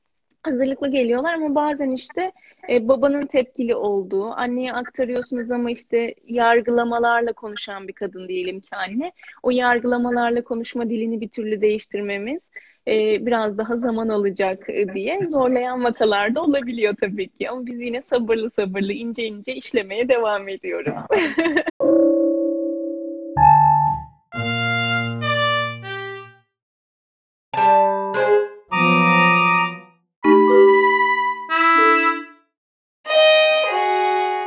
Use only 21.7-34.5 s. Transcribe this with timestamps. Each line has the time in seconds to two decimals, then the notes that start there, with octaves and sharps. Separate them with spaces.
21.80 D4 E4 C5 C#5
23.36 D2 D3 G#5 A5
24.35 A#2 F5
25.23 D5
25.84 G4
27.54 G3 A5
28.14 G#3 G#4 C5
28.72 F3 F#3 B3 A#5 D6 D#6
30.24 A3 D#4 G4 B5
30.48 G4 B4 D6
31.51 E4
31.75 D4 A4
33.07 D#5 G5
33.67 F#4 G#4